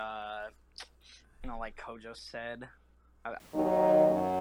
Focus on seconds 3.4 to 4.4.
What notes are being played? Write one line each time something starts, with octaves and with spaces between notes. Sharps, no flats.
D#2 D#3 F#3 D#4
F#2